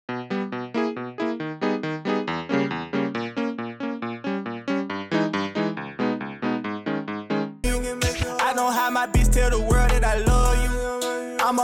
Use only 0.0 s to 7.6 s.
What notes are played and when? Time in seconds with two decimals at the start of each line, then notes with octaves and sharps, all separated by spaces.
0.09 B2
0.30 G3 B3
0.52 B2
0.74 A#3 E4 G#4
0.96 B2
1.18 A#3 E4 G#4
1.40 D#3
1.61 G3 B3 D#4 G#4
1.83 D#3
2.05 G3 B3 D#4 G#4
2.28 E2
2.49 C#3 G3 A#3 C#4
2.71 E2
2.93 C#3 G3 A#3 C#4
3.15 A#2
3.36 A#3 C#4
3.58 A#2
3.80 A#3 C#4
4.02 A#2
4.24 G3 C#4
4.46 A#2
4.68 G3 C#4
4.90 G2
5.11 E3 G#3 D#4
5.33 G2
5.55 E3 G#3 D#4
5.77 C#2
5.99 B2 G#3 B3 D#4
6.21 C#2
6.42 B2 G#3 B3 D#4
6.64 G#2
6.86 D#3 G#3 C#4
7.08 G#2
7.30 D#3 G#3 C#4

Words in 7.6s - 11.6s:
you. I know how my bitch tell the world that I love you. I'ma